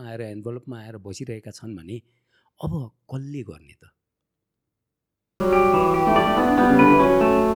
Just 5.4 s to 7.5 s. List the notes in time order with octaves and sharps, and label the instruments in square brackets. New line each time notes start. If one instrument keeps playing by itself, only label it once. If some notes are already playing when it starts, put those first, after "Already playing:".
Already playing: [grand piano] F#3 [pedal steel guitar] G3
[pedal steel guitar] G4
E3
G4
[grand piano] A3
[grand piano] G3 [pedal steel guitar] D5
[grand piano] A3
[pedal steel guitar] B3 [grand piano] E4
[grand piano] D4
[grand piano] G3 [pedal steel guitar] B3
[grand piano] C#3
[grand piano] D3 [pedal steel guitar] B4
[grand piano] E3
[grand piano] F#3 [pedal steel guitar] C#4
[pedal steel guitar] A3